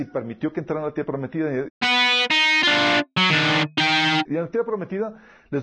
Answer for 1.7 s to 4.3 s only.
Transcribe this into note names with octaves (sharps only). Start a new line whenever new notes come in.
B3 B4
D#4
D4 F4
F#3
D#3 D4
D#4 G5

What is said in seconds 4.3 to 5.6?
Y en la tierra prometida les